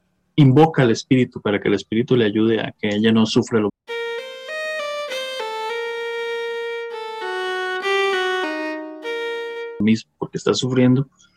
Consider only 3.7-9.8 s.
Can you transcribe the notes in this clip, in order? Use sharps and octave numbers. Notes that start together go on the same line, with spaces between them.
A#4
C5
D#5
D5
C5
A4
A#4
A4
F#4
G4
F#4
D#4
A#4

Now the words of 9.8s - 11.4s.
mismo, porque está sufriendo